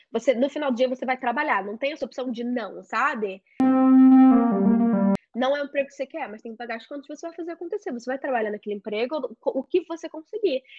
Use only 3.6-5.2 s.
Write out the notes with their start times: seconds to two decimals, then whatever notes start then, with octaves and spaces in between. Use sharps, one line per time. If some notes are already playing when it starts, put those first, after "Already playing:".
Already playing: C4
4.11 C4
4.31 A#3
4.52 G3
4.65 A#3
4.80 A#3
4.93 G3